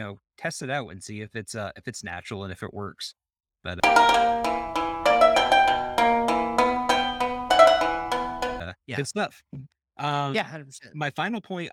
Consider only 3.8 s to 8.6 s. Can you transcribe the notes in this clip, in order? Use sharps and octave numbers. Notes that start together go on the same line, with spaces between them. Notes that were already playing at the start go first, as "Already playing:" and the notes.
A#3 G4
A#4
G4
A#3
E3
E3
A#3 D5
E5
B2 G5
G5
B2
A#3
E3
B3
B3 G5
B3
E3 F#5
E5
F#5
E3
B3
B3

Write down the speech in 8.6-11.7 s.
uh, Yeah. good stuff. Um, Yeah, 100%. my final point